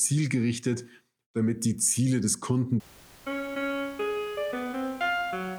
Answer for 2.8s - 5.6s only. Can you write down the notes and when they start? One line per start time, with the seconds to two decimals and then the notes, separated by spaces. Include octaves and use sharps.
3.26 C#4
3.56 C#4
3.99 G#4
4.37 D5
4.53 B3
4.73 C4
5.00 F5
5.32 F#3